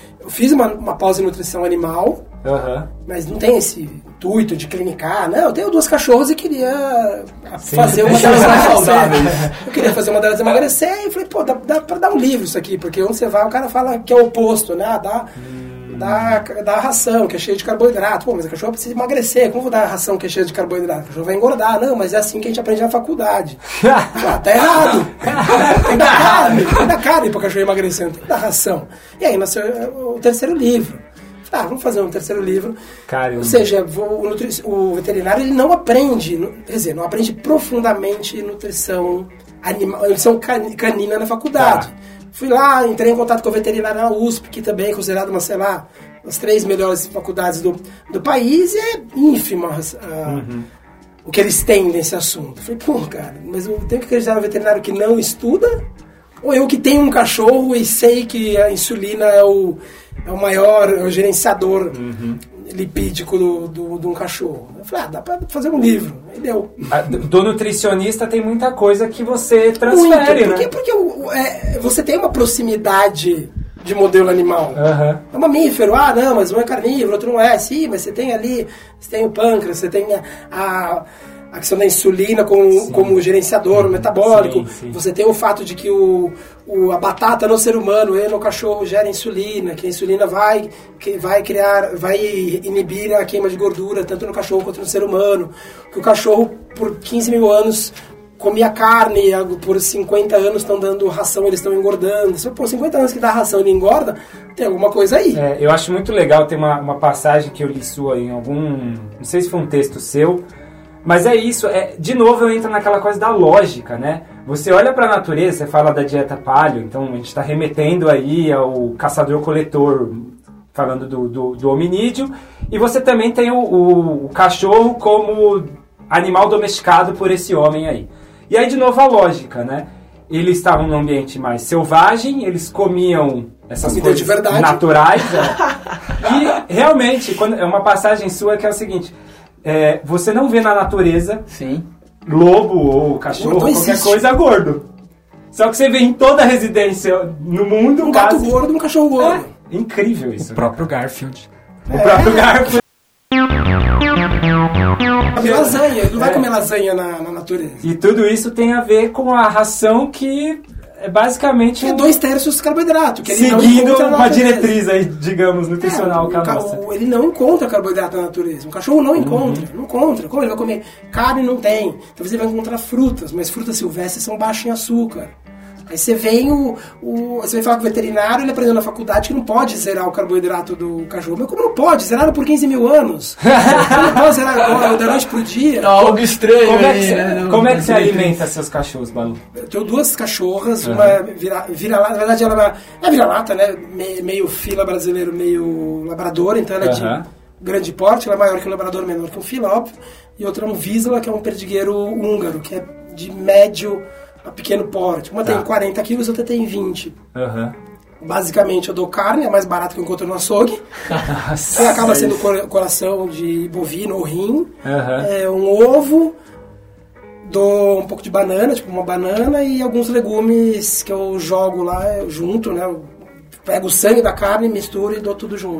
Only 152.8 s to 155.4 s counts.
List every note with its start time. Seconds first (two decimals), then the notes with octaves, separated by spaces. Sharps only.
153.32 C4
153.50 D2
153.65 F#2
153.80 B1
154.01 D4
154.16 F3
154.31 G#1
154.43 E3
154.75 F#2
155.00 B3
155.21 C#2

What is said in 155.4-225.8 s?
come lasanha, ele não vai É. comer lasanha na, na natureza. E tudo isso tem a ver com a ração que é basicamente é dois terços de carboidrato. Que seguindo uma diretriz aí, digamos, nutricional É, que é o o- ele não encontra carboidrato na natureza. Um cachorro não encontra. Uhum. Não encontra. Como ele vai comer? Carne não tem. Talvez ele vai encontrar frutas, mas frutas silvestres são baixas em açúcar. Aí você vem o, o. Você vem falar com o veterinário, ele aprendeu na faculdade que não pode zerar o carboidrato do cachorro. Mas como não pode? Zeraram por 15 mil anos. Não pode zerar agora, da noite pro dia. Algo estranho Como é que você, né? Como é que você alimenta seus cachorros, Balu? Eu tenho duas cachorras, uma é vira, vira-lata, na verdade ela é uma- é vira-lata, né? Me- Meio fila brasileiro, meio labrador, então ela é de grande porte, ela é maior que um labrador, menor que um fila, óbvio. E outra é um Vizsla, que é um perdigueiro húngaro, que é de médio a pequeno porte. Uma Tá. tem 40 quilos, outra tem 20. Aham. Basicamente eu dou carne, é mais barato que eu encontro no açougue. Ela acaba sendo cor- coração de bovino ou rim. Aham. É, um ovo, dou um pouco de banana, tipo uma banana, e alguns legumes que eu jogo lá eu junto, né? Eu pego o sangue da carne, misturo e dou tudo junto.